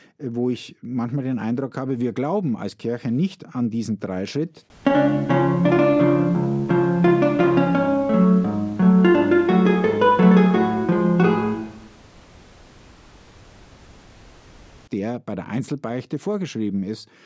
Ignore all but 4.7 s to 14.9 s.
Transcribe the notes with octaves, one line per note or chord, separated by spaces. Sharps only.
C#4
C#2 D4
C#3 F3 C#4
C#2 D4
F4
D4
C#3 F3
C#2
C#3 F3
C#2 F4
D4
C#3 F3 F4
C#4
G#2 C#4
F#3 A3
G#2
F#3 A3
F4
G#2 D4
F4
F#3 A3 F#4
G#4
G#2 A4
B4
F#3 A3 A4
A4
G#4
A2 F#4
F3 G#3
F#4
A2 G#4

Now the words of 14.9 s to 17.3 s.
der bei der Einzelbeichte vorgeschrieben ist.